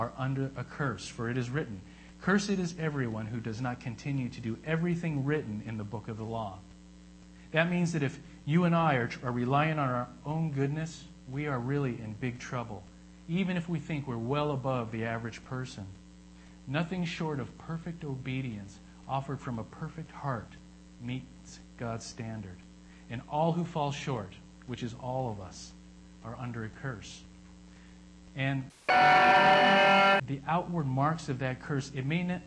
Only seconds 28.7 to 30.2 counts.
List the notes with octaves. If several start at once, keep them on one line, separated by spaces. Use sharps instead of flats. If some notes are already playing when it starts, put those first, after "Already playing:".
G3 F#5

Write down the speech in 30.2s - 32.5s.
the outward marks of that curse, it may not,